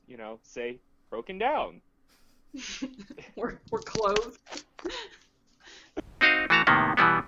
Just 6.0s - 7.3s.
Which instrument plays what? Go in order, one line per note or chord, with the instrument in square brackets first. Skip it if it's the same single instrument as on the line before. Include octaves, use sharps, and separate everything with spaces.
[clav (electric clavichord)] C4 D#4 F#4 D#5 F5
E3 A3 F#4 A5 A#5
A2 C3 D#3 A#3 B3
B2 E3 G3 B3